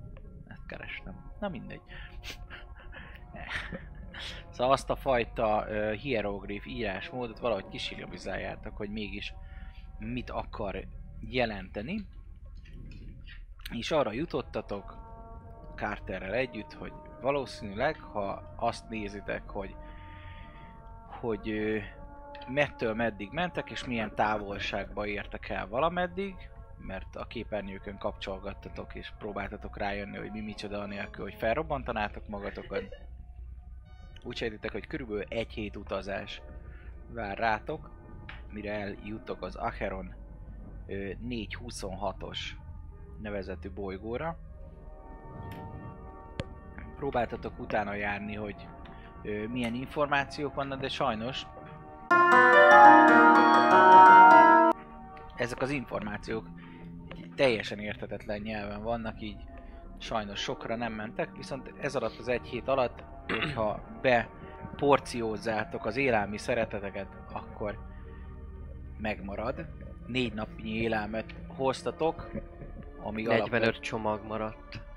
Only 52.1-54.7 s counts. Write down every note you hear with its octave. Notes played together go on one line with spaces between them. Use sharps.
F4
B3
D5
G#4
D#4
A#3
C#6
D#5
F#3
F#3
F5
E4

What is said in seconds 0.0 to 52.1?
Ezt kerestem. Na mindegy. szóval azt a fajta uh, hieroglif írásmódot valahogy kisilabizáljátok, hogy mégis mit akar jelenteni. És arra jutottatok Carterrel együtt, hogy valószínűleg, ha azt nézitek, hogy hogy mettől meddig mentek, és milyen távolságba értek el valameddig, mert a képernyőkön kapcsolgattatok, és próbáltatok rájönni, hogy mi micsoda anélkül, hogy felrobbantanátok magatokat. Úgy sejtitek, hogy körülbelül egy hét utazás vár rátok, mire eljuttok az Acheron ö, 426-os nevezetű bolygóra, próbáltatok utána járni, hogy milyen információk vannak, de sajnos